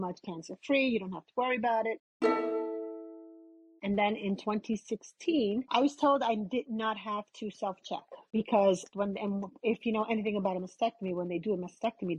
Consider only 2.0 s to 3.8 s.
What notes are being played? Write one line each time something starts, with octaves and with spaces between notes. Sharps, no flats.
E4 A4 E5